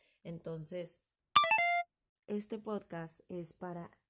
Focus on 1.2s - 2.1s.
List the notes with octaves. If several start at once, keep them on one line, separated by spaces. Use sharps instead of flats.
D6
E5
A5
F5